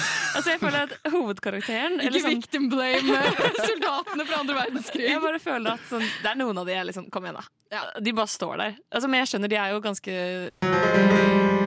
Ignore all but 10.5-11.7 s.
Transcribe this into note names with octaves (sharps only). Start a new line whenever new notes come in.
F#3
F3
G#3
G3
G#3
G3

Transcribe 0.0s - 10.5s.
Altså jeg føler at hovedkarakteren Ikke eller sånn- victim blame soldatene fra andre verdenskrig. Jeg bare føler at sånn, Det er noen av de jeg liksom Kom igjen, da. De bare står der. Altså, men jeg skjønner, de er jo ganske